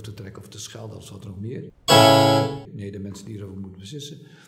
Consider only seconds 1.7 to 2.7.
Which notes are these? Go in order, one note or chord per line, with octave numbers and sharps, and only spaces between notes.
A2 C#3 C#4 B4 E5 C#6